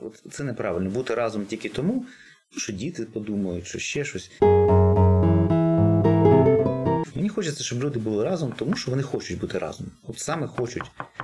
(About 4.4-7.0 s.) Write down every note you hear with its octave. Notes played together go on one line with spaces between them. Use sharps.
F#2 G#4
F#2
F#2
E3
E3
G#2
E3 A#4
G#4
C3
A4
C3
B4
E3 A#4